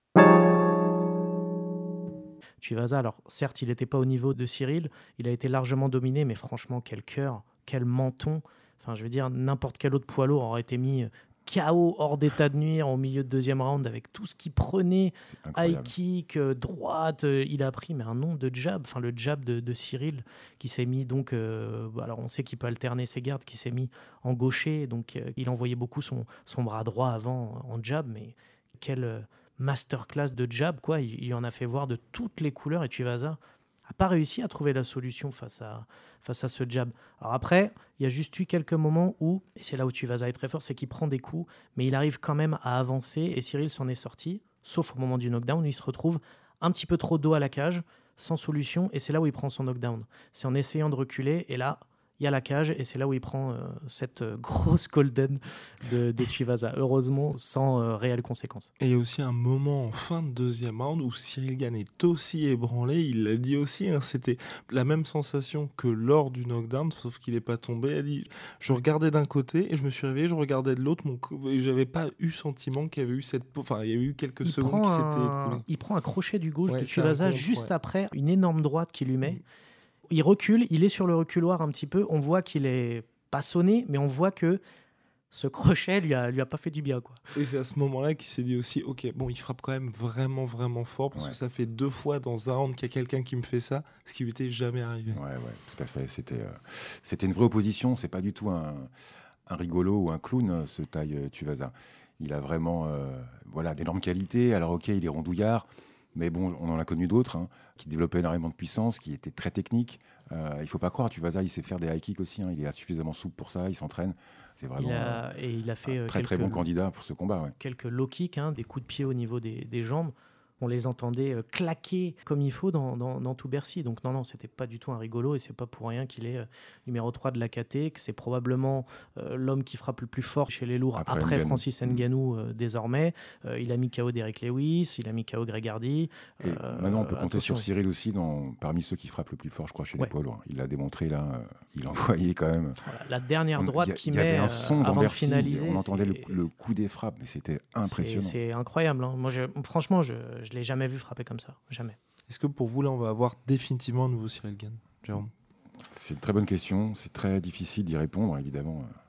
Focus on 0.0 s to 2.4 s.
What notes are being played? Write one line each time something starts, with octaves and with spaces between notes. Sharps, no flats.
F3 G3 D#4 G#4 C#5 A5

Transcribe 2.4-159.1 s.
Tuivasa. Alors, certes, il n'était pas au niveau de Cyril, il a été largement dominé, mais franchement, quel cœur, quel menton. Enfin, je veux dire, n'importe quel autre poids lourd aurait été mis chaos hors d'état de nuire au milieu de deuxième round avec tout ce qu'il prenait, high kick, euh, droite, euh, il a pris mais un nombre de jabs, enfin le jab de, Cyril qui s'est mis donc, euh, alors on sait qu'il peut alterner ses gardes, qui s'est mis en gaucher, donc il envoyait beaucoup son, son bras droit avant en jab, mais quelle masterclass de jab quoi, il, il en a fait voir de toutes les couleurs et tu vas à n'a pas réussi à trouver la solution face à, face à ce jab. Alors après, il y a juste eu quelques moments où, et c'est là où tu vas être très fort, c'est qu'il prend des coups, mais il arrive quand même à avancer et Cyril s'en est sorti, sauf au moment du knockdown où il se retrouve un petit peu trop dos à la cage, sans solution, et c'est là où il prend son knockdown. C'est en essayant de reculer, et là, il y a la cage et c'est là où il prend euh, cette euh, grosse golden de, de Chivasa. Heureusement, sans euh, réelles conséquences. Et il y a aussi un moment en fin de deuxième round où Cyril Gann est aussi ébranlé. Il l'a dit aussi, hein, c'était la même sensation que lors du knockdown, sauf qu'il n'est pas tombé. Elle dit Je regardais d'un côté et je me suis réveillé, je regardais de l'autre. Mon... J'avais pas eu sentiment qu'il y avait eu cette. Enfin, il y a eu quelques il secondes qui s'étaient écoulées. Il prend un crochet du gauche Ouais, de Chivasa juste ouais. après une énorme droite qu'il lui met. Il recule, il est sur le reculoir un petit peu. On voit qu'il est pas sonné, mais on voit que ce crochet lui a, lui a pas fait du bien. Quoi. Et c'est à ce moment-là qu'il s'est dit aussi, ok, bon, il frappe quand même vraiment, vraiment fort, parce Ouais. que ça fait deux fois dans un round qu'il y a quelqu'un qui me fait ça, ce qui lui était jamais arrivé. Ouais, ouais, tout à fait. C'était, euh, c'était une vraie opposition. C'est pas du tout un, un rigolo ou un clown, euh, ce taille euh, Tuvasa. Il a vraiment, euh, voilà, d'énormes qualités. Alors, ok, il est rondouillard, mais bon, on en a connu d'autres hein, qui développaient énormément de puissance, qui étaient très techniques. Euh, il faut pas croire, Tuvasa, il sait faire des high kicks aussi. hein. Il est suffisamment souple pour ça. Il s'entraîne. C'est vraiment Il a, et il a fait un euh, très très bon candidat pour ce combat. Ouais. quelques low kicks, hein, des coups de pied au niveau des, des jambes. On les entendait euh, claquer comme il faut dans, dans, dans tout Bercy. Donc non, non, c'était pas du tout un rigolo et c'est pas pour rien qu'il est euh, numéro 3 de la KT, que c'est probablement euh, l'homme qui frappe le plus fort chez les lourds Après. Francis Mm. Ngannou euh, désormais. Euh, il a mis KO Derek Lewis, il a mis KO Greg Hardy. Et maintenant, on peut compter sur Cyril aussi, dans, parmi ceux qui frappent le plus fort, je crois, chez Ouais. les poids lourds. Il l'a démontré là. il envoyait quand même. Voilà, la dernière droite avait met un son avant de Bercy, finaliser. On entendait le, coup des frappes, mais c'était impressionnant. C'est incroyable. hein. Moi, je- franchement, je ne l'ai jamais vu frapper comme ça. Jamais. Est-ce que pour vous, là, on va avoir définitivement un nouveau Cyril Gann Jérôme? C'est une très bonne question. C'est très difficile d'y répondre, évidemment.